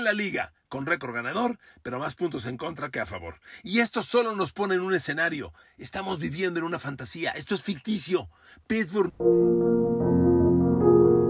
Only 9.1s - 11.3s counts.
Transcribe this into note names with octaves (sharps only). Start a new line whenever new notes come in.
F3 A#4
A#3
A#3
A#3
F2
F3
F2
A#3
F#4
F3 G#4
A#3 F#4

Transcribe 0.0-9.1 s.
en la liga, con récord ganador, pero más puntos en contra que a favor. Y esto solo nos pone en un escenario. Estamos viviendo en una fantasía. Esto es ficticio. Pittsburgh